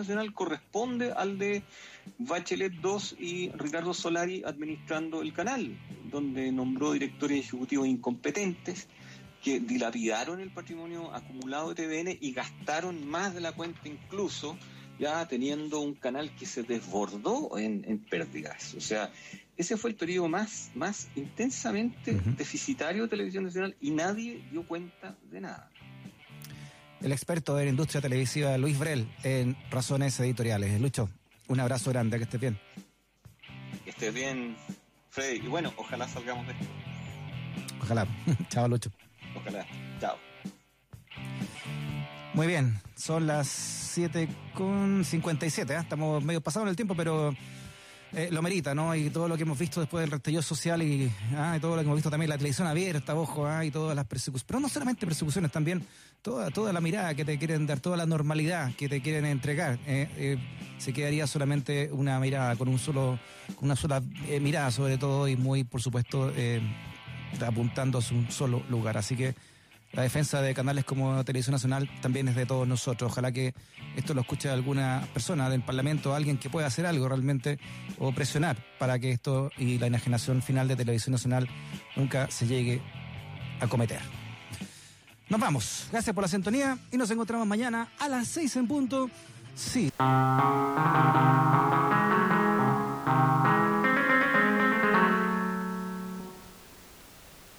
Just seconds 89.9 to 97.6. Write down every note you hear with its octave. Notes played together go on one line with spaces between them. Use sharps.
C3
C#3
D#3
E3
C3 D#3
C3 D#3
C#3 E3
C#3 E3
E3 G#3
F#3 A3
E3 G#3
C3
C#3
C3 D#3
E3 G#3
C4
C#4
C4
C#4
G#3 C4
C4
A3
G#3
F#3 A3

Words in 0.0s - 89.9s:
Nacional corresponde al de Bachelet II y Ricardo Solari administrando el canal, donde nombró directores ejecutivos incompetentes, que dilapidaron el patrimonio acumulado de TVN y gastaron más de la cuenta incluso, ya teniendo un canal que se desbordó en, pérdidas. O sea, ese fue el periodo más, más intensamente deficitario de Televisión Nacional y nadie dio cuenta de nada. El experto en industria televisiva Luis Brel en Razones Editoriales. Lucho, un abrazo grande, que estés bien. Que estés bien, Freddy. Y bueno, ojalá salgamos de esto. Ojalá. Chao, Lucho. Ojalá. Chao. Muy bien, son las 7 con 57, ¿eh? estamos medio pasados en el tiempo, pero eh, lo merita, ¿no? Y todo lo que hemos visto después del restallido social y, ah, todo lo que hemos visto también, la televisión abierta, ojo, ah, y todas las persecuciones, pero no solamente persecuciones, también toda, toda la mirada que te quieren dar, toda la normalidad que te quieren entregar. Eh, se quedaría solamente una mirada, con un solo, con una sola mirada sobre todo y muy, por supuesto, apuntando a un solo lugar. Así que la defensa de canales como Televisión Nacional también es de todos nosotros. Ojalá que esto lo escuche alguna persona del Parlamento, alguien que pueda hacer algo realmente o presionar para que esto y la enajenación final de Televisión Nacional nunca se llegue a cometer. Nos vamos. Gracias por la sintonía y nos encontramos mañana a las seis en punto si